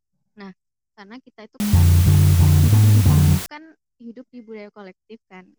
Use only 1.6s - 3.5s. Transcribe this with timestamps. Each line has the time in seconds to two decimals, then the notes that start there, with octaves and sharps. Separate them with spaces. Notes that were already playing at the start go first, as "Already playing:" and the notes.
Already playing: G#3
1.73 F2 D3
2.06 F#2 D3
2.39 F2 D3
2.63 A#3
2.72 G#2 B3
2.83 A#3
2.95 B3
3.06 F2 D3 A#3
3.17 F#3
3.28 F#3